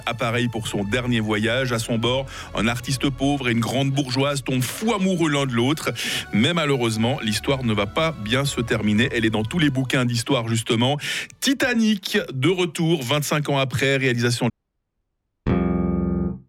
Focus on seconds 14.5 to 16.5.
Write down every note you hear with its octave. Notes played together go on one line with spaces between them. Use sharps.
C2 F2